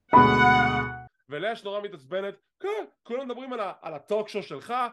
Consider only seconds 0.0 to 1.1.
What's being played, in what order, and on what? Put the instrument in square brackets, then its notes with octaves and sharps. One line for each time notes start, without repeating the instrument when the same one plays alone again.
[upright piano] D2 B2 G#3 [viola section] F#5 [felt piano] B5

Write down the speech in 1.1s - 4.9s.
ולאש נורא מתעצבנת כן, כולם מדברים על, ה- על הטוק שואו שלך